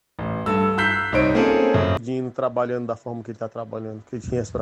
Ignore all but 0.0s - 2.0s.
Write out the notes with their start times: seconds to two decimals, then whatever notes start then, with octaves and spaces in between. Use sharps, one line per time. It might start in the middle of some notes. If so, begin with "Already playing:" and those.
0.19 A1
0.46 G2 A4 E6
0.78 A#5 E6 F#6 G6 B6 C7
1.12 C2 D#4 C5 C#5 D7
1.34 A#3 C4 C#4 F4 G#4 A4
1.74 F#2 C#3